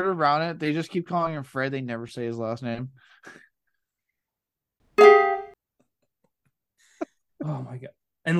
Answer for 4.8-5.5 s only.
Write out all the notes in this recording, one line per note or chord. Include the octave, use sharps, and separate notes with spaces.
G4 G#4 F5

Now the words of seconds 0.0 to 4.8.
around it. They just keep calling him Fred. They never say his last name.